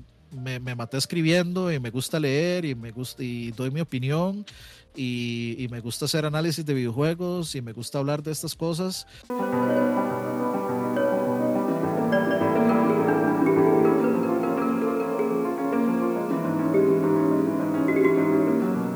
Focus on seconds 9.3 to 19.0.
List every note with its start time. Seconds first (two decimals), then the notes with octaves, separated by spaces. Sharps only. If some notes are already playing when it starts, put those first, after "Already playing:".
Already playing: B3
9.39 G3 C5
9.52 B2
9.63 C5
9.67 D#4 C#5
9.77 B3 C5
9.96 G3
10.10 B2
10.24 D#4
10.40 B3
10.53 G3
10.68 B2
10.83 D#4
10.96 B3 C#5
11.12 G3
11.26 B2
11.40 D#4
11.55 G3
11.68 E3
11.83 A2
11.97 A#3
12.12 G3 D5
12.27 E3 D5
12.41 A2
12.55 A#3
12.69 G3 A#4
12.84 E3
12.90 G#4
12.98 A2
13.08 A#3 D4
13.27 G3 D4
13.42 E3 G4
13.56 A2
13.66 A#3 G#4
13.85 C#4 A#4
14.00 A#3 B4
14.14 F3
14.23 A#4
14.28 F4
14.43 C#4 A#4
14.57 A#3 A#4
14.72 F3
14.82 F4 A4
15.00 C#4 A#4
15.15 A#3 G#4
15.30 F3
15.44 F4
15.58 C#4
15.72 A#3
15.87 F3
16.01 F4
16.15 G#3
16.31 E3
16.44 G#2
16.59 C#4
16.73 G#3 G4
16.88 E3
17.03 G#2
17.16 C#4
17.31 G#3
17.46 E3
17.59 G#2
17.74 C#4
17.88 G#3 F#4
17.96 G4
18.04 E3 F#4
18.17 G#2
18.32 C#4
18.47 A#3
18.61 F#3
18.75 B2